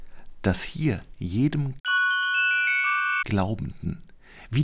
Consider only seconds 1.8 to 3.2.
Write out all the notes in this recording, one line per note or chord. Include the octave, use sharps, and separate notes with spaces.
C#6 F#6 F#7
F#7
G7
F#7
E7
D7
C#7
D6 G6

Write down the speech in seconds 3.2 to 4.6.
Glaubenden, wie